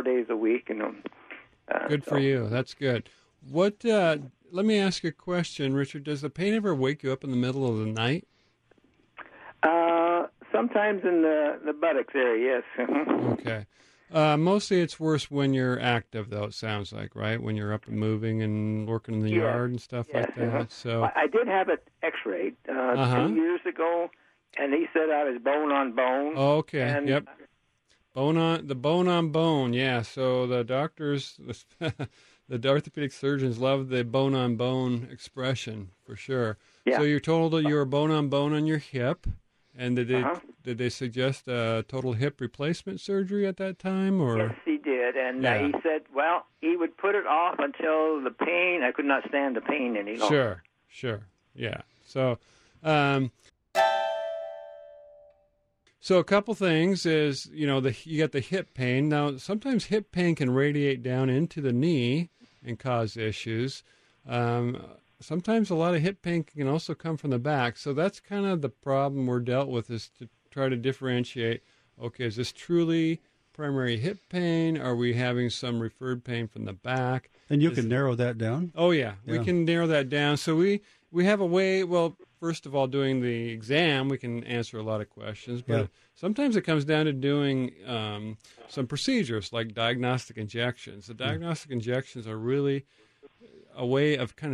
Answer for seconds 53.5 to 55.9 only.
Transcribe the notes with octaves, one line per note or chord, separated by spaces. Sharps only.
D5 E5 G5 A5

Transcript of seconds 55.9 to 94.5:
so a couple things is you know the you got the hip pain. Now sometimes hip pain can radiate down into the knee and cause issues. Um, sometimes a lot of hip pain can also come from the back. So that's kind of the problem we're dealt with is to try to differentiate. Okay, is this truly primary hip pain? Are we having some referred pain from the back? And you Is- can narrow that down. Oh yeah, we can narrow that down. So we we have a way. Well, first of all, doing the exam, we can answer a lot of questions. But Yeah. sometimes it comes down to doing um, some procedures like diagnostic injections. The diagnostic injections are really a way of kind